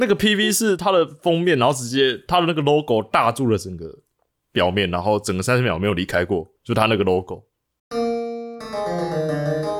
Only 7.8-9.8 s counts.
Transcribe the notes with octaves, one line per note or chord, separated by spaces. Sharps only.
A#3
A3
G#3
F3
E3
D#3
D3
D#3
G#3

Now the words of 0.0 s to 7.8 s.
那个 PV 是它的封面，然后直接它的那个 logo 大住了整个 表面，然后整个三十秒没有离开过，就它那个 logo，